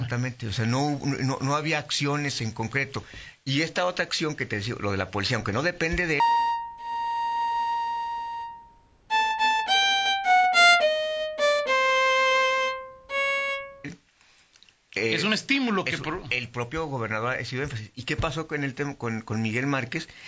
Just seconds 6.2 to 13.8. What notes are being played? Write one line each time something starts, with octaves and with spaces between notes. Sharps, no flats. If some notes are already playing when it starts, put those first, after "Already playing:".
Already playing: A#5
A#5
A5
A5
G5
F#5
F5
D#5
D5
C5
C#5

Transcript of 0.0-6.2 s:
Exactamente, o sea, no, no, no había acciones en concreto. Y esta otra acción que te decía, lo de la policía, aunque no depende de